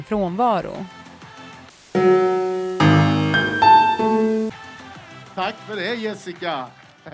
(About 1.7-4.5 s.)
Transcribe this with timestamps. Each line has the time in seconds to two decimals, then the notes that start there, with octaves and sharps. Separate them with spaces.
1.95 F#3
2.80 G#1
3.34 G6
3.62 A5
3.99 A3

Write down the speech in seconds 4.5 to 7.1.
Tack för det Jessica!